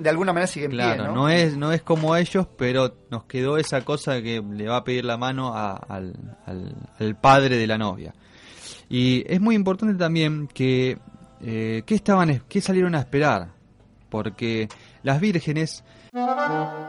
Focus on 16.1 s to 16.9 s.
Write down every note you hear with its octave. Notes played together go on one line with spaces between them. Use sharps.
B3
C4
D4
D#3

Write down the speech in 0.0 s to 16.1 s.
de alguna manera sigue en Claro, pie, ¿no? ¿no? es no es como ellos, pero nos quedó esa cosa que le va a pedir la mano a- al, al- al padre de la novia. Y es muy importante también que eh, qué estaban es- qué salieron a esperar, porque las vírgenes